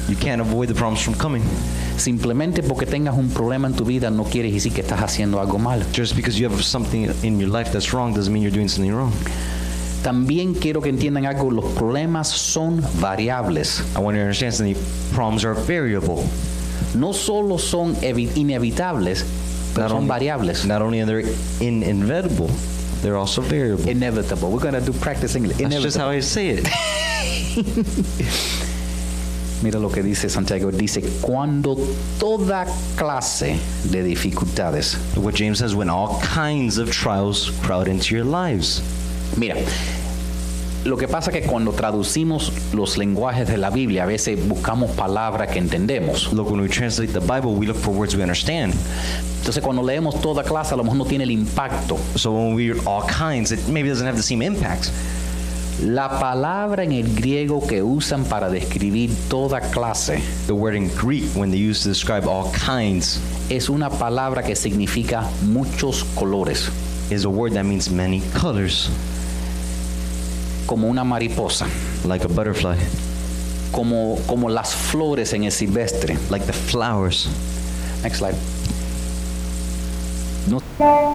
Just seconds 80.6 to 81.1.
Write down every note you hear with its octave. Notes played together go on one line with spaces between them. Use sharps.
D4